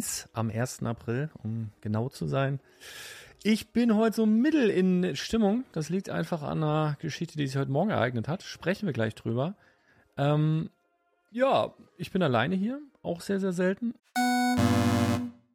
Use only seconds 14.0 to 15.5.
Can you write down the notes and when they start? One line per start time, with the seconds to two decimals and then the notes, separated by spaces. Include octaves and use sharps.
14.16 B3 F#5
14.57 G2 A#2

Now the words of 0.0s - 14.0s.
am 1. April, um genau zu sein. Ich bin heute so mittel in Stimmung. Das liegt einfach an einer Geschichte, die sich heute Morgen ereignet hat. Sprechen wir gleich drüber. Ähm, ja, ich bin alleine hier, auch sehr, sehr selten.